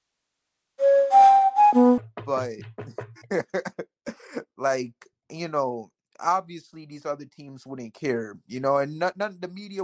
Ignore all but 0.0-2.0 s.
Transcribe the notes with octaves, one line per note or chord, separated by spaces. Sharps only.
C#5
G5
G#5
B3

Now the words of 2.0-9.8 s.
But, like, you know, obviously these other teams wouldn't care, you know, and none, none the media